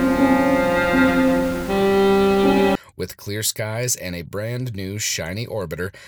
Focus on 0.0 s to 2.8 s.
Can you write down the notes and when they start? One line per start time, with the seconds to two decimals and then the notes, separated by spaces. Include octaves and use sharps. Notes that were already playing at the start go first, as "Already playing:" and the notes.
Already playing: F3 C4 C#4
0.18 C#4
0.93 C4
1.69 G3
2.43 C#4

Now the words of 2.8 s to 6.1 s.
with clear skies and a brand new shiny orbiter,